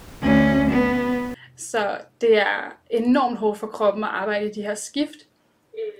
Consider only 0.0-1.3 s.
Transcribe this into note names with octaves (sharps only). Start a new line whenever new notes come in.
D2 C#4
B3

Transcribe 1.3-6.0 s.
Så det er enormt hårdt for kroppen at arbejde i de her skift.